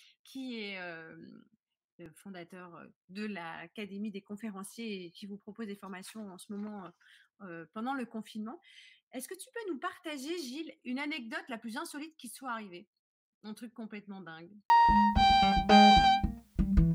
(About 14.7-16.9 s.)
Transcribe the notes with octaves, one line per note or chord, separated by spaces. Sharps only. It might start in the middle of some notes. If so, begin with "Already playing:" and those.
Already playing: A#5
G#3
A#3 G5
A#3
G3
G3
G#3 G5
B3
A#3
G3
E3